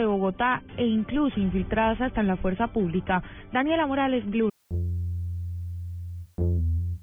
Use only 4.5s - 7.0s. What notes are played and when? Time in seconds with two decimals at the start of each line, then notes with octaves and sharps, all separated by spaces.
4.71 F2
6.38 F2
6.57 E2
6.77 F2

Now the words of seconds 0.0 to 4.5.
Bogotá e incluso infiltradas hasta en la fuerza pública. Daniela Morales, Blue